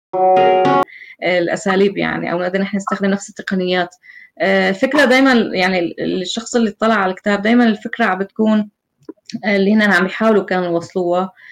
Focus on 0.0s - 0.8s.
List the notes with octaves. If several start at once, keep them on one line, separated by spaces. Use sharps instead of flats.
F#3
G#4 A#4
C#4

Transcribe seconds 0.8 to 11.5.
الأساليب يعني أو نقدر نحن نستخدم نفس التقنيات. الفكرة دائما يعني الشخص اللي اطلع على الكتاب دائما الفكرة عم بتكون اللي هن عم يحاولوا كانوا يوصلوها.